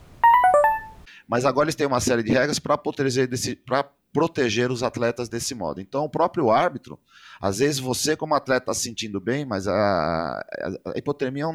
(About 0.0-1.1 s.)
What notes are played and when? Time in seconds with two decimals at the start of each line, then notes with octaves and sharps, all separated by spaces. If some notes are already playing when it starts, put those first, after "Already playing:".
0.24 A#5
0.34 B5
0.44 F#5
0.54 D5
0.64 A5